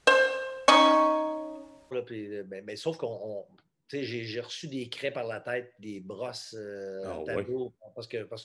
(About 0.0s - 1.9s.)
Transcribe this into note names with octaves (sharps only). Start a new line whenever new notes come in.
C5
C#4 D#4 C#6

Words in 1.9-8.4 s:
Là, mais, ben, sauf qu'on. J'ai reçu des craies par la tête, des brosses euh, ah tableau, parce que, parce